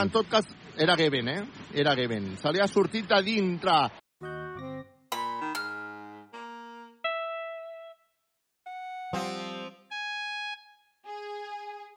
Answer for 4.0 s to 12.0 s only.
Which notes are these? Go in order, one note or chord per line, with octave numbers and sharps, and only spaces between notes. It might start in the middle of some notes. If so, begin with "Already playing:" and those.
D#2 F#4 D#5 G6
G1 C4 D6 A#6
A#2 B5
D#3
G#2 F6
A#3
E5
F#5
F3 G3 C4
G#5
G#4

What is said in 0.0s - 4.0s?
En tot cas, era Geben, eh? Era Geben. Se li ha sortit de dintre.